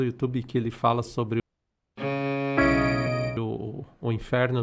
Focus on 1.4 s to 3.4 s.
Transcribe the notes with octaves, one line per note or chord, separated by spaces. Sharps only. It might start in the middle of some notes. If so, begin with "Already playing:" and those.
C#3
B1 C#4 E4 D#5 D7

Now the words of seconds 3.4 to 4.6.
o, o inferno